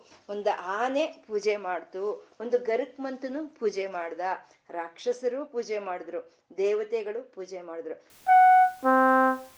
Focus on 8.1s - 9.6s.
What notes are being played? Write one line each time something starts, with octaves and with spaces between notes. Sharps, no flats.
F#5
C4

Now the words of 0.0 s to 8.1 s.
ಒಂದು ಆನೆ ಪೂಜೆ ಮಾಡ್ತು, ಒಂದು ಗರುಕ್ಮಂತನು ಪೂಜೆ ಮಾಡ್ದ, ರಾಕ್ಷಸರು ಪೂಜೆ ಮಾಡಿದ್ರು, ದೇವತೆಗಳು ಪೂಜೆ ಮಾಡಿದ್ರು.